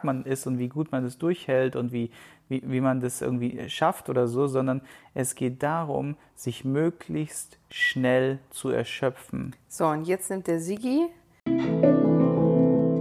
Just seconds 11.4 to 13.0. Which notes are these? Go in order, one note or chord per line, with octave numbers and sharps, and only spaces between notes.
C3 E4
E3 A3
C3 D4
E3 A3
C3 C4
E3 A3
C3
E3 A3